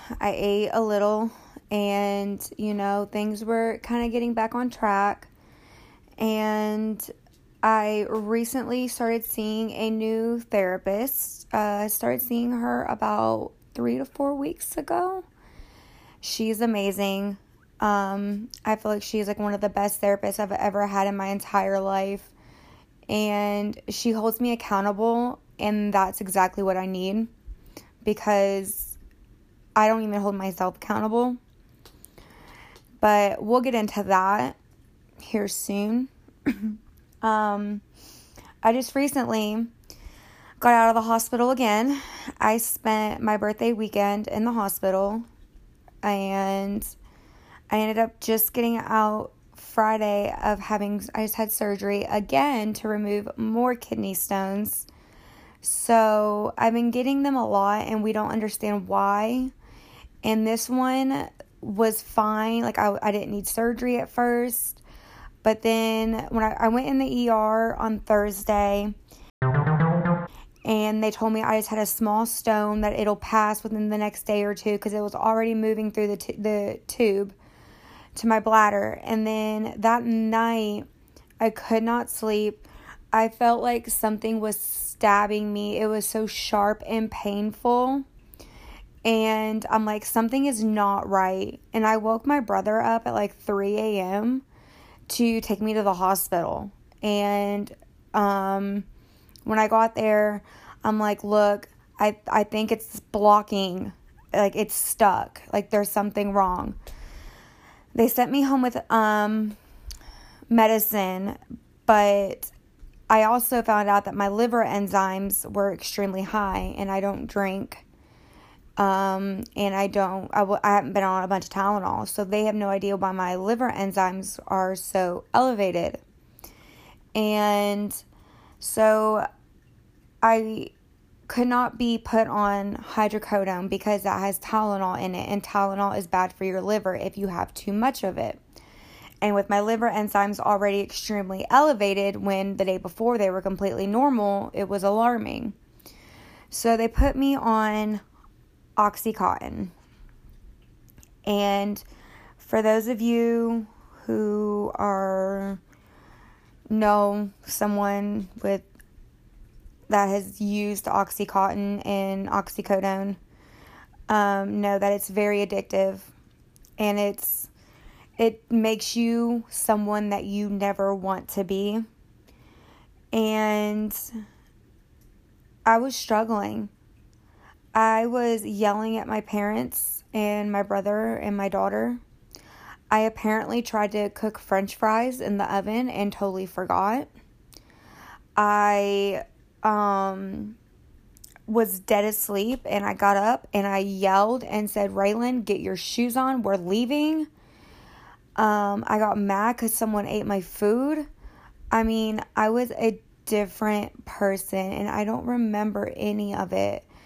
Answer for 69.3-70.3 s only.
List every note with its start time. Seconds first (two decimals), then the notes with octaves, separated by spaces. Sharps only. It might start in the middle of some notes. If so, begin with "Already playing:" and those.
69.42 C3
69.54 D3
69.66 D#3
69.80 E3
69.92 F3
70.05 F3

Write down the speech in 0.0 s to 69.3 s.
I ate a little, and, you know, things were kind of getting back on track. And I recently started seeing a new therapist. Uh, I started seeing her about three to four weeks ago. She's amazing. Um, I feel like she's like one of the best therapists I've ever had in my entire life. And she holds me accountable, and that's exactly what I need because I don't even hold myself accountable. But we'll get into that here soon. um, I just recently got out of the hospital again. I spent my birthday weekend in the hospital and I ended up just getting out Friday of having I just had surgery again to remove more kidney stones. So, I've been getting them a lot and we don't understand why. And this one was fine. Like I I didn't need surgery at first. But then when I, I went in the ER on Thursday,